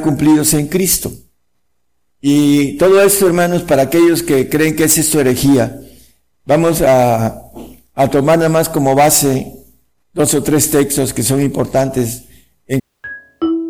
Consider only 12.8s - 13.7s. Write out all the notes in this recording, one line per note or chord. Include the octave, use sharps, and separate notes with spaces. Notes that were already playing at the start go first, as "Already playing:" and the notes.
G#6
E4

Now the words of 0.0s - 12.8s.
cumplidos en Cristo. Y todo esto, hermanos, para aquellos que creen que es esto herejía, vamos a, tomar nada más como base dos o tres textos que son importantes. En